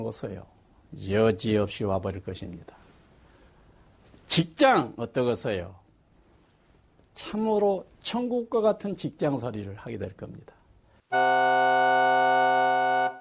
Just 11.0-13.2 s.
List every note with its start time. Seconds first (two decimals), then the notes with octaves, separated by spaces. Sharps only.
11.12 C3 F#5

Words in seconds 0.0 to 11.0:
오겠어요? 여지없이 와버릴 것입니다. 직장 어떠겠어요? 참으로 천국과 같은 직장살이를 하게 될 겁니다.